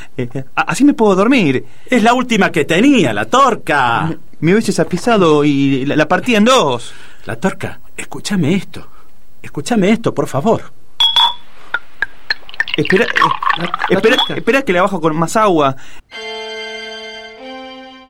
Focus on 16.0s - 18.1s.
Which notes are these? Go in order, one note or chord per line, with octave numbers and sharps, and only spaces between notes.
A3 F5 G6 C7
C4 G5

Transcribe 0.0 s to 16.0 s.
Eh, eh, así me puedo dormir. Es la última que tenía, la torca. Me, me hubieses apisado y la, la partí en dos. La torca, escúchame esto. Escúchame esto, por favor. Espera, eh, La- la espera, espera que la bajo con más agua.